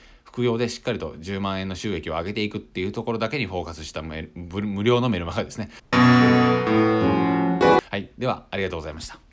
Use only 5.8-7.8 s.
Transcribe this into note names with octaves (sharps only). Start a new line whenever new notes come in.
F#2 B2
A4 B4 F#5
A2
F3 C#4 F#4
E3 C4 F#4 G#4 B4 D5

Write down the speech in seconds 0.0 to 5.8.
副業でしっかりと10万円の収益を上げていくっていうところだけにフォーカスした無料のメルマガですね。